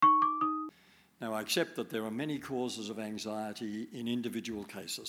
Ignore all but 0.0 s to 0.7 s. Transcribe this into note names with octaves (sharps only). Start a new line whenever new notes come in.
D#4 C#6
D6
D#4 D#6